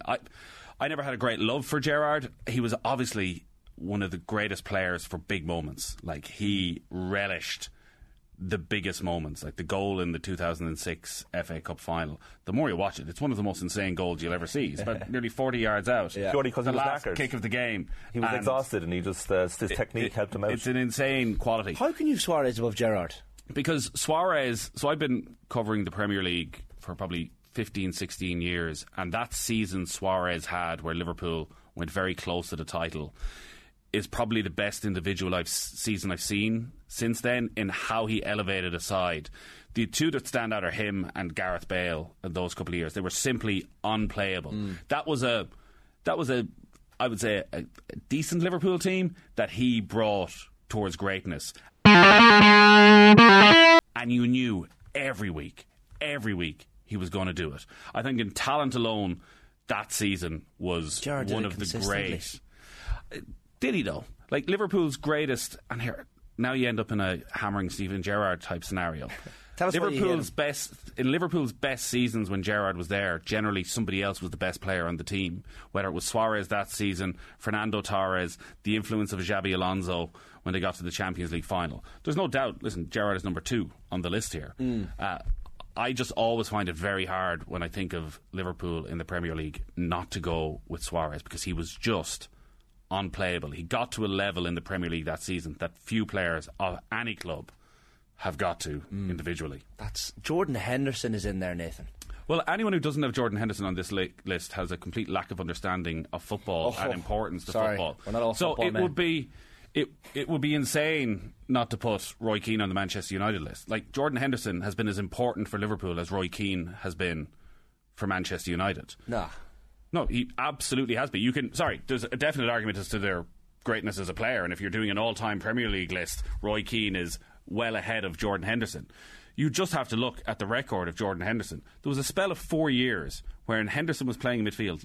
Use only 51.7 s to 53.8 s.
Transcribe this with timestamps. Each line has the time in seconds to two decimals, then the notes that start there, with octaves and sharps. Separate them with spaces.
51.86 G#3
51.94 F3
52.03 G3
52.11 G#3
52.19 A#3
52.30 G#3
52.41 G#3
53.19 A#3
53.29 G3
53.41 G#3
53.51 E4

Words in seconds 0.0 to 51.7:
I, I never had a great love for Gerrard. He was obviously one of the greatest players for big moments. Like he relished the biggest moments, like the goal in the 2006 FA Cup final. The more you watch it, it's one of the most insane goals you'll ever see. It's about nearly 40 yards out. Yeah. Purely 'cause the he was last knackered. kick of the game. he was And exhausted and he just, uh, his technique it- helped him out. It's an insane quality How can you have Suarez above Gerrard? because Suarez. So I've been covering the Premier League for probably 15, 16 years, and that season Suarez had, where Liverpool went very close to the title, is probably the best individual I've season I've seen since then in how he elevated a side. The two that stand out are him and Gareth Bale in those couple of years. They were simply unplayable. That was a that was a I would say a, a decent Liverpool team that he brought towards greatness,